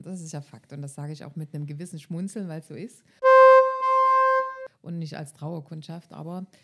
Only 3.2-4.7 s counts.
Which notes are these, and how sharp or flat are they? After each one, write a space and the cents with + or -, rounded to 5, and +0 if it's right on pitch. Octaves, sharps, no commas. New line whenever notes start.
C5 +5
C5 +5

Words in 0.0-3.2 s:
Das ist ja Fakt. Und das sage ich auch mit einem gewissen Schmunzeln, weil es so ist